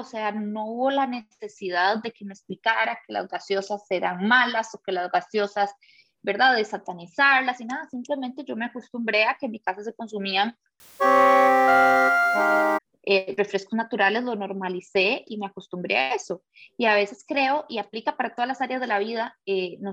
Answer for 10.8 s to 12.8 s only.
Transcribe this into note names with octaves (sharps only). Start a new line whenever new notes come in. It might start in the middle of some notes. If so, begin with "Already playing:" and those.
C4 G4 C#5 C#6
F5 F6
G#3 D#4 G4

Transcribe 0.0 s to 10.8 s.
O sea, no hubo la necesidad de que me explicara que las gaseosas eran malas o que las gaseosas, ¿verdad? De satanizarlas y nada, simplemente yo me acostumbré a que en mi casa se consumían